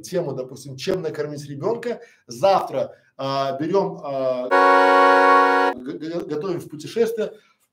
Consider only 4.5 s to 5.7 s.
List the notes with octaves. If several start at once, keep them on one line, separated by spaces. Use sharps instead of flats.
C#4 F#4 A#4 B4 C#5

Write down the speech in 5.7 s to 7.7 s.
готовим в путешествие,